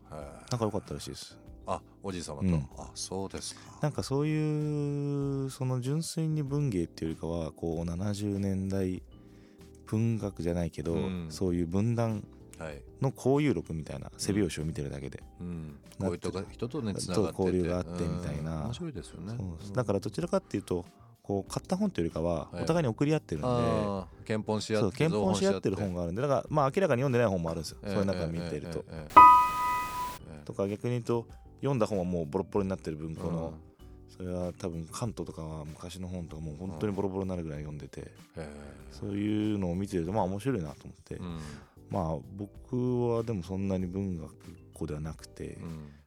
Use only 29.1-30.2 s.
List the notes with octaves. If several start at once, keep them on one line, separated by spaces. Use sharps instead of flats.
B5 D#6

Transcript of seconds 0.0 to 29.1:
はい仲良かったらしいです。あおじい様と、うん。あそうですか。なんかそういうその純粋に文芸っていうよりかはこう70年代 文学じゃないけど、うん。そういう分断はい、の交友録みたいな背拍子を見てるだけで、うん、こういう人が人とねつながって交流があってみたいな。うん。面白いですよね。だからどちらかっていうとこう買った本というよりかははい。お互いに送り合ってるんで、あー憲法し合ってそう検本し合ってる本ががあるんでだからまあ明らかに読んでない本もあるんですよ、そういう中見てると、